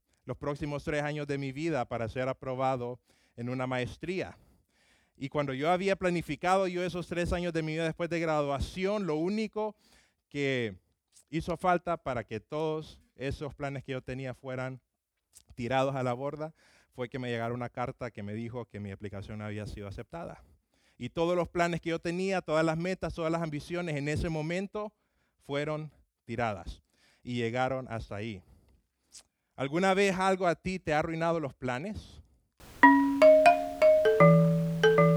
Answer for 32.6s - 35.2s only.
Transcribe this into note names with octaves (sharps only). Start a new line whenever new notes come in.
C#4
D#5
F5
D#5
A4
E3
A4
E3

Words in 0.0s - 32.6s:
los próximos tres años de mi vida para ser aprobado en una maestría. Y cuando yo había planificado yo esos tres años de mi vida después de graduación, lo único que hizo falta para que todos esos planes que yo tenía fueran tirados a la borda fue que me llegara una carta que me dijo que mi aplicación había sido aceptada. Y todos los planes que yo tenía, todas las metas, todas las ambiciones en ese momento fueron tiradas y llegaron hasta ahí. ¿Alguna vez algo a ti te ha arruinado los planes?